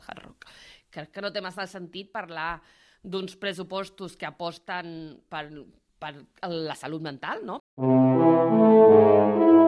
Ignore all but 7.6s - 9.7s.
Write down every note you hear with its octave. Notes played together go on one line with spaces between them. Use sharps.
C3
E3
A3
G#2
E4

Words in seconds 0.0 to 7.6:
Hard Rock. Crec que no té massa sentit parlar d'uns pressupostos que aposten per, per la salut mental, no?